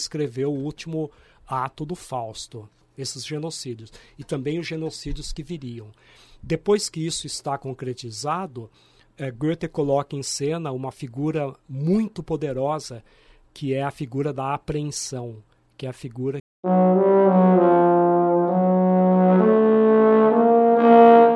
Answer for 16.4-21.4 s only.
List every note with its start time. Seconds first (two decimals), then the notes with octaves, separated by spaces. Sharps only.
16.65 F#3
16.95 G3
17.26 F#3
17.56 F3
18.48 F#3
19.40 A3
20.31 A#3
20.77 A#3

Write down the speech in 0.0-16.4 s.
escreveu o último ato do Fausto, esses genocídios e também os genocídios que viriam. Depois que isso está concretizado, eh, Goethe coloca em cena uma figura muito poderosa que é a figura da apreensão, que é a figura